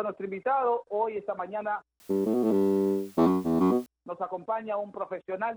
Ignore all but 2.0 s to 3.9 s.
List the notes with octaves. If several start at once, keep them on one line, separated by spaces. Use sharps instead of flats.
G2
A2
B2
A2
G2
E2
F#2
E2
F#2
B2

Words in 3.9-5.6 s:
nos acompaña un profesional